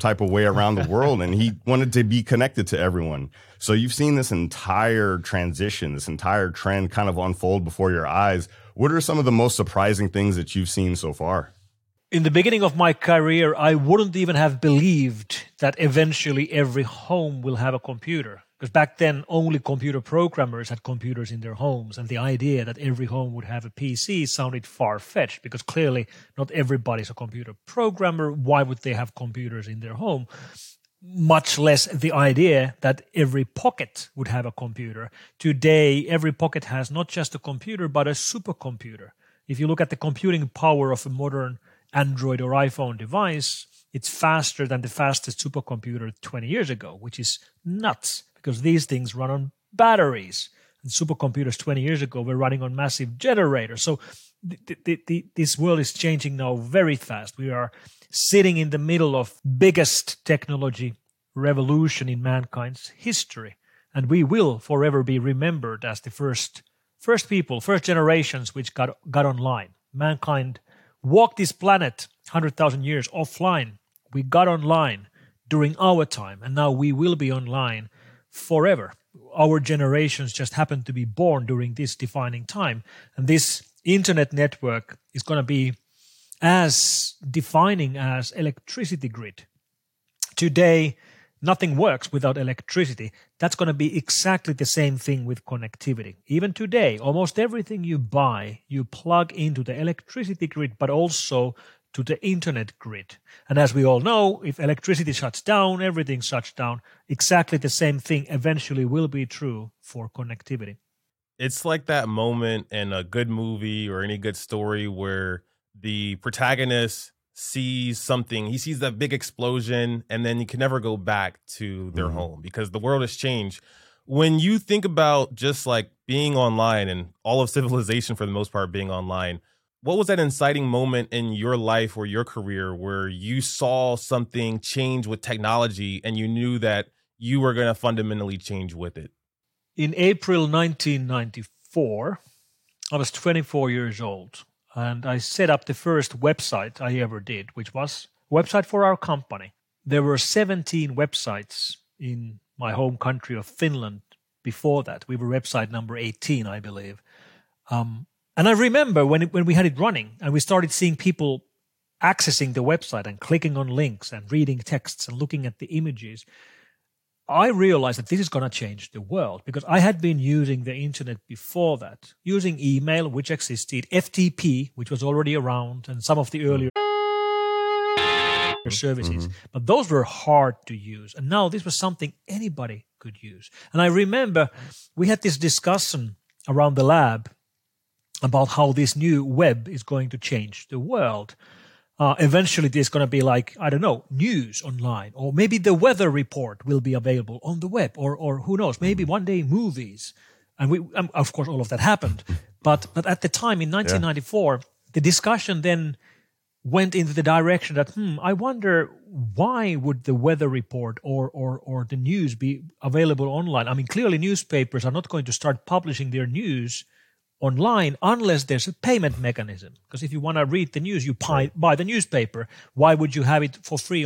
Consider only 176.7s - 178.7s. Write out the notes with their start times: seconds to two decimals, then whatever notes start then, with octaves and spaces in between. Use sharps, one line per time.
176.76 G#4
177.98 F4 A4